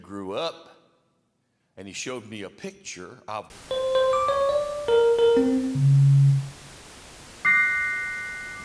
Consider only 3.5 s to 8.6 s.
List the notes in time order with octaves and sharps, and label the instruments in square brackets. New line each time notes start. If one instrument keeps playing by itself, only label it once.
[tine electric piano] C5
C5
D6
C#5
D5
A#4
A#4
C4
[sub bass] C#3
[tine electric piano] D6 F#6 A#6 [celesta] C7